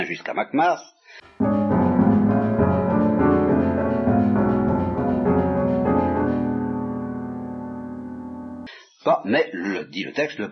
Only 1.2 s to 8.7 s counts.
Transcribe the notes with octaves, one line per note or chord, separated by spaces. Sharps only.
G#2 G#3 D4 G#4 C#5
F#1 F#2 C#3 F3 B3
A1 G#2 G#3 B3 F4
A2 G#3 C#4 F4
F#1 F#2 C#3 G#3 C#4
A2 F3 A3 D4
F2 D3 G#3 D4 F#4
F2 C#3 F3 A3
B2 A3 C#4
G#2 G#3 B3 F4
B1 B2 G#3 C#4
F#1 F2 F3
C#2 C#3 F#3 B3 F4
F2 C#3 F#3 C#4 G#4
C#2 B2 F#3
F2 F3 A3 D4 G#4
B2 G#3 D4